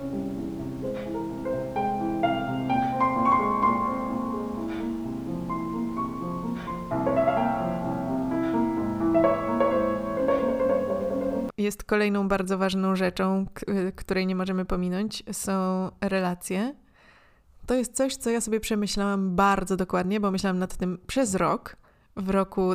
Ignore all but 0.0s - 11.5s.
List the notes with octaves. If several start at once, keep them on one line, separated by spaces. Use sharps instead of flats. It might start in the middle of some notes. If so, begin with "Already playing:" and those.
Already playing: E2 C3 C#4
G3
E2
C3
G#3 C5
E3
A#4
C2
C5
C3
G#3 G5
E3
C2 F5
C3
A#2 G5
C4
C6
A#2
C#6
C6
G#3
A#2 C6
C4
A#2
G#3
E4
A#3
C3
F3
E4 C6
A#3
C3 C#6
F3
A#3
F3 C6
C2
C#5
C3 E5
F5
A#3 G5
F3
C2
C3
E4
A#3
G#2
E3
E5
E4 C#5
A#3
C#5
G#2 C5
E3
C#4 C5
C#5
A#3 C5
C#5
C5
G2 C#5
C5
G3 C#5
C5
C#4 C#5
C5
A#3 C#5